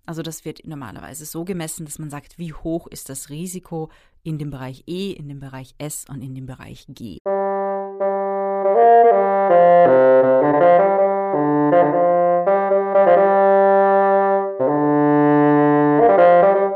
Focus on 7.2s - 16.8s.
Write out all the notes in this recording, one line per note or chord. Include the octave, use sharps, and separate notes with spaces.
G3
G3
G3
A#3
A#3
G3
F3
C3
C3
D3
D3
F3
G3
G3
D3
F3
D3
F3
G3
G3
G3
F3
G3
C3
D3
A#3
G3
F3
G3
G3